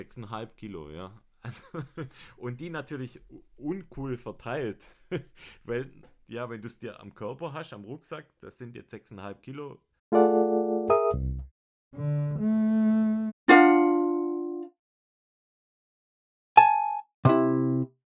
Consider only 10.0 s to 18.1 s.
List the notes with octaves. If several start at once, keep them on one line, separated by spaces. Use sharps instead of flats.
A3 F4 G#4 A4 D5 F#5
G#4 A#4 E5 D#6
C2
D3
A3
D4 F4 F5 F#5
G#5 A5
C3 E4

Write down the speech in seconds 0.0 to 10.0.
6,5 Kilo, ja. Also, und die natürlich uncool verteilt. Weil, ja, wenn du es dir am Körper hast, am Rucksack, das sind jetzt 6,5 Kilo,